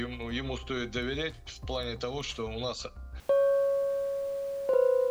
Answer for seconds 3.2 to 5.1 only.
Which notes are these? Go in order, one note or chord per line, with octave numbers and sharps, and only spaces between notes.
C#5
C5
B4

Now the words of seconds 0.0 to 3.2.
ему, ему стоит доверять в плане того, что у нас